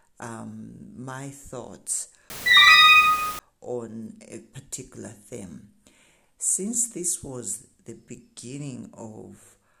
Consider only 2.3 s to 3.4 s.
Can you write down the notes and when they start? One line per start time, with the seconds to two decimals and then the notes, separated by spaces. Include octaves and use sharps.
2.46 B6
2.51 A#6
2.57 D6
2.62 B6
2.67 D#6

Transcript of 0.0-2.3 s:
um, my thoughts